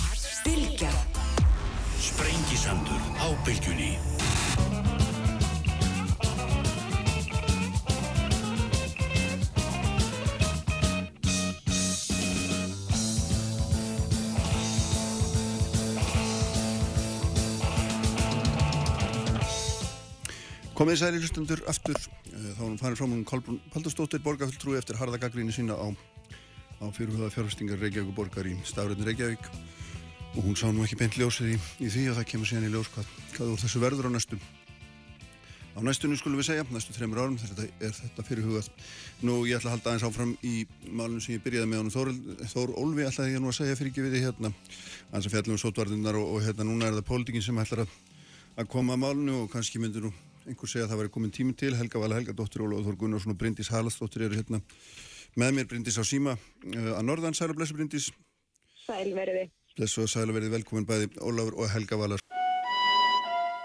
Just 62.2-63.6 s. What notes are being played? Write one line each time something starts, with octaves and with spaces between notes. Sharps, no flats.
F#5
B5
F5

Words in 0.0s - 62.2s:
Bylgja. Sprengisandur á bylgjunni. Komið særi hlustundur aftur, eh, þá erum farin fram um Kolbrún Paldurstóttir, borgarfulltrúi eftir harða gaggríni sína á, á fyrirhuga fjárhustingar Reykjavík borgar í stafröðin Reykjavík og hún sá nú ekki beint ljósið í, í því og það kemur síðan í ljós hvað, hvað úr þessu verður á næstum. Á næstunni skulum við segja, næstu þreymur árum, þetta er þetta fyrirhugað. Nú ég ætla að halda aðeins áfram í málunum sem ég byrjaði með honum Þór, Olvi ætlaði ég nú að segja fyrir ekki við hérna, og, og hérna að, koma að málunu og kannski myndir nú einhver segja að það væri komin tímin til. Helga Vala Helgadóttir, Ólaður Þór Gunnarsson og Bryndís Halastóttir eru hérna með mér. Bryndís á síma uh, að norðan. Sæla Blessu Bryndís. Sælverði Blessu og Sæla verði velkomin bæði Ólaður og Helga Vala.